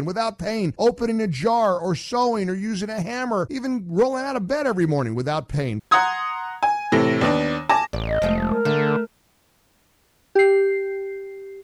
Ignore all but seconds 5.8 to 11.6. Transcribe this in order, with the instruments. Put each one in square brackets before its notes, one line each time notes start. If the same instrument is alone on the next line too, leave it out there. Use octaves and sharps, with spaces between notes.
[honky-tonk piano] F#5 A#5 C6 D#6 G#6
G#5
A2 C3 E3 A4 A#6
D#2 B3 D4
G#5 A5 D6 A#6
[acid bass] A1 [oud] D5
[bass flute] D#5
[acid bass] F1 [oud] F3 G#3 A3
[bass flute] A#4
[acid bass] D3 [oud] A3
[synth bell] G4 C7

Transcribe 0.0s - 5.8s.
without pain, opening a jar or sewing or using a hammer, even rolling out of bed every morning without pain.